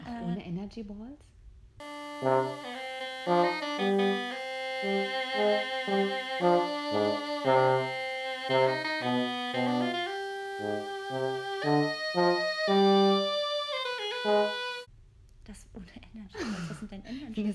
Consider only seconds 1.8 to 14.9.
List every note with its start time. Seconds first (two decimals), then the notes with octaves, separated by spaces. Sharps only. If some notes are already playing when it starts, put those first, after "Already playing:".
Already playing: D4
2.22 C3
2.64 B3
2.75 C4
3.01 C4
3.27 F3 D4
3.44 D#4
3.62 D4
3.79 G3 B3
3.99 B3
4.31 C4
4.83 G3
5.36 G#3
5.88 G3
6.41 F3 D4
6.92 G#2
7.45 C3 C4
7.56 D4
7.68 C4
8.50 C3 C4
8.67 D#4
8.84 D#4
9.02 B2 B3
9.54 B2 C4
9.67 D4
9.81 F4
9.93 F4
10.07 G4
10.59 G#2
11.11 C3
11.63 D3 D#5
12.15 F3
12.68 G3 D5
13.73 C5
13.85 B4
13.99 G#4
14.12 B4
14.25 G#3